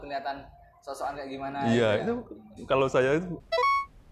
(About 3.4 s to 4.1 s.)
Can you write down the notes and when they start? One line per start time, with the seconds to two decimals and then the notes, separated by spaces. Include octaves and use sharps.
3.52 E5
3.57 B4
3.63 C#6